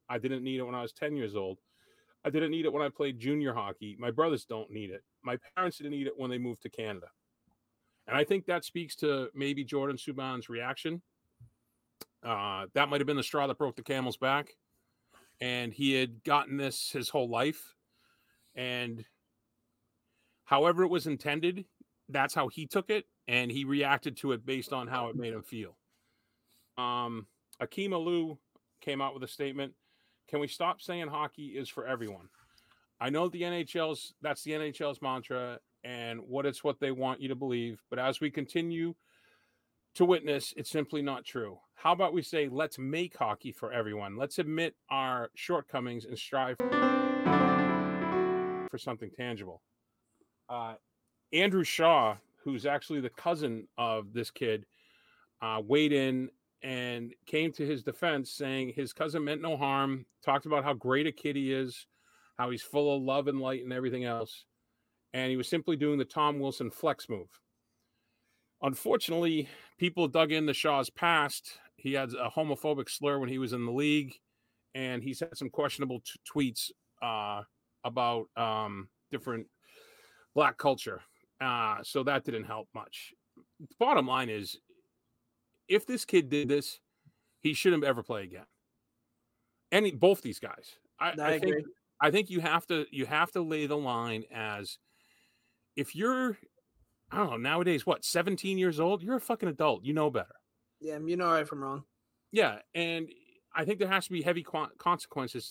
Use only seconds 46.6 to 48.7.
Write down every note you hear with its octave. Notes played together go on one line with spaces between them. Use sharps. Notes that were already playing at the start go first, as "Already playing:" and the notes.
Already playing: B3 C4
D4
C4
F#2 D3 E4
D4
C4
D4
D4
E4
E4
F#4